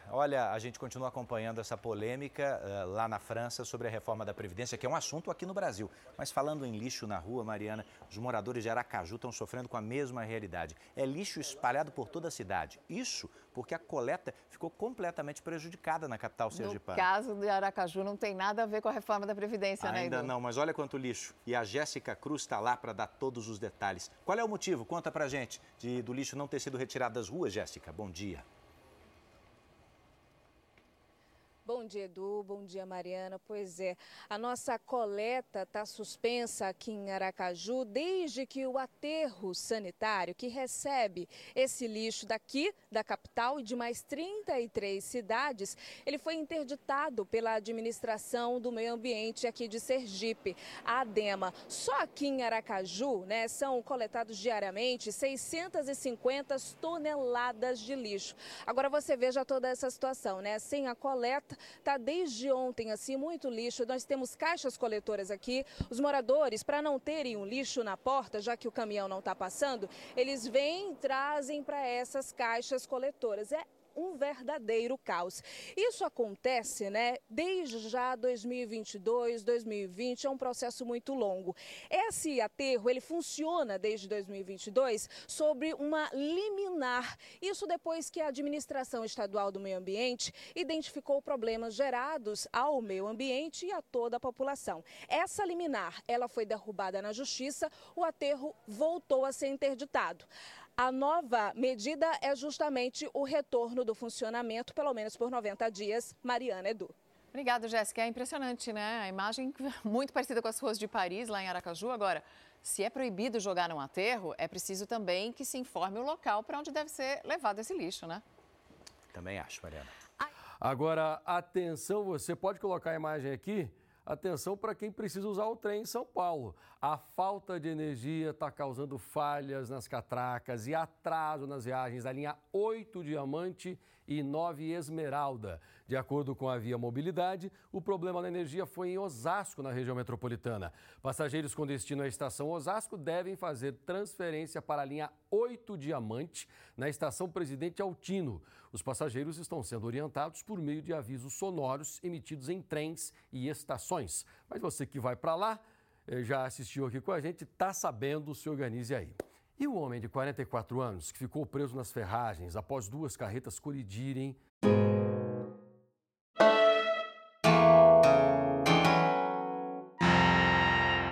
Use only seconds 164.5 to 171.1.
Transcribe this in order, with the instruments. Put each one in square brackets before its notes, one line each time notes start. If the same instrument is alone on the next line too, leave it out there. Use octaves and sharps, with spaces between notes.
[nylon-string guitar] G#2 B2 A#3 G#4
[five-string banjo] A3 D4 [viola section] E5
[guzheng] E2 A3 A#3 B4 A5
C#3
E2 G#3 D4 A4 G5 C6
F#3 C#4 B4
[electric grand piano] C2 F2 F3 [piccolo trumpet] A#5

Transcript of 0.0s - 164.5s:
Olha, a gente continua acompanhando essa polêmica uh, lá na França sobre a reforma da Previdência, que é um assunto aqui no Brasil. Mas falando em lixo na rua, Mariana, os moradores de Aracaju estão sofrendo com a mesma realidade. É lixo espalhado por toda a cidade. Isso porque a coleta ficou completamente prejudicada na capital sergipana. No caso de Aracaju, não tem nada a ver com a reforma da Previdência, Ainda né, Ainda não, mas olha quanto lixo. E a Jéssica Cruz está lá para dar todos os detalhes. Qual é o motivo? Conta pra gente de, do lixo não ter sido retirado das ruas, Jéssica. Bom dia. Bom dia, Edu. Bom dia, Mariana. Pois é, a nossa coleta está suspensa aqui em Aracaju desde que o aterro sanitário, que recebe esse lixo daqui da capital e de mais 33 cidades, ele foi interditado pela administração do meio ambiente aqui de Sergipe, a ADEMA. Só aqui em Aracaju, né, são coletados diariamente 650 toneladas de lixo. Agora você veja toda essa situação, né? Sem a coleta Tá desde ontem assim muito lixo. Nós temos caixas coletoras aqui. Os moradores, para não terem um lixo na porta, já que o caminhão não está passando, eles vêm e trazem para essas caixas coletoras. É um verdadeiro caos. Isso acontece, né, desde já 2022, 2020, é um processo muito longo. Esse aterro, ele funciona desde 2022 sobre uma liminar. Isso depois que a administração estadual do meio ambiente identificou problemas gerados ao meio ambiente e a toda a população. Essa liminar, ela foi derrubada na justiça, o aterro voltou a ser interditado. A nova medida é justamente o retorno do funcionamento, pelo menos por 90 dias. Mariana Edu. Obrigada, Jéssica. É impressionante, né? A imagem muito parecida com as ruas de Paris, lá em Aracaju. Agora, se é proibido jogar num aterro, é preciso também que se informe o local para onde deve ser levado esse lixo, né? Também acho, Mariana. Agora, atenção, você pode colocar a imagem aqui Atenção para quem precisa usar o trem em São Paulo. A falta de energia está causando falhas nas catracas e atraso nas viagens da linha 8 Diamante e 9 Esmeralda. De acordo com a Via Mobilidade, o problema da energia foi em Osasco, na região metropolitana. Passageiros com destino à estação Osasco devem fazer transferência para a linha 8 Diamante, na estação Presidente Altino. Os passageiros estão sendo orientados por meio de avisos sonoros emitidos em trens e estações. Mas você que vai para lá, eh, já assistiu aqui com a gente, está sabendo, se organize aí. E o homem de 44 anos que ficou preso nas ferragens após duas carretas colidirem